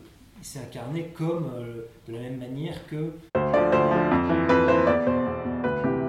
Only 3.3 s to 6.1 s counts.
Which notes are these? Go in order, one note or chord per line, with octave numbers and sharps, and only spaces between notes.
D2 C5
D3 F3 D5
D2 C5
D3 F3
F2
E3
F2 B4
E3 C5
E2 D5
B2 C5
E2
B2
D2 B4
C3 E3 G4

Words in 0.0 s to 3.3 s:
il s'est incarné comme, euh, de la même manière que